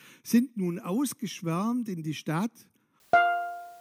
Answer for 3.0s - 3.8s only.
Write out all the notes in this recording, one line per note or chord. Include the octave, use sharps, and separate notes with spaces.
F5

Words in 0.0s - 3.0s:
sind nun ausgeschwärmt in die Stadt.